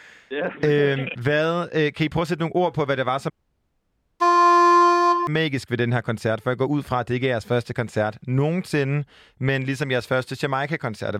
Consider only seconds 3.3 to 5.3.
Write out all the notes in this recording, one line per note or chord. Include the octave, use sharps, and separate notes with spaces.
F4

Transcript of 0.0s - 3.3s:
Ja. Øhm, hvad, øh, kan I prøve at sætte nogle ord på, hvad det var så